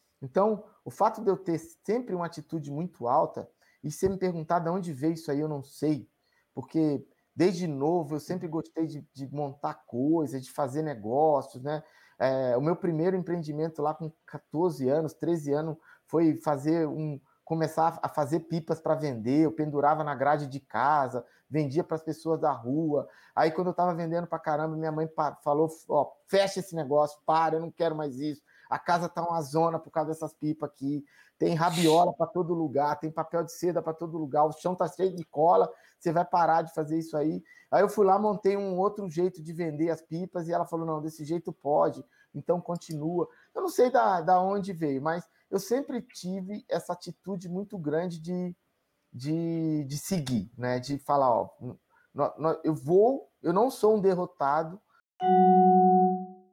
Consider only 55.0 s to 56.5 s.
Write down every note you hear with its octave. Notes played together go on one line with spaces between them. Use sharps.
F#3 G3 F#4 F#5